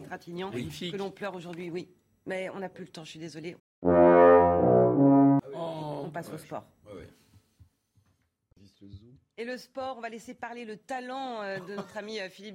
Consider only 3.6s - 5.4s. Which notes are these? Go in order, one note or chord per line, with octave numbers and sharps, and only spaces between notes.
F2
B1
C#3